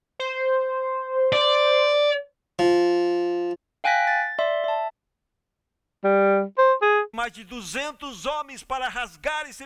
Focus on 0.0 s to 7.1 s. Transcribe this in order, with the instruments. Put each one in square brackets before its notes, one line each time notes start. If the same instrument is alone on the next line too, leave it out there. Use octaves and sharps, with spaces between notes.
[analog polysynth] C5
[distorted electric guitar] D5
[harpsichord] F3
[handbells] F5 G5 G#5 F#6 A#6 B6
A6
D5 E5 C6
E5 A5
[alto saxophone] G3
C5
G#4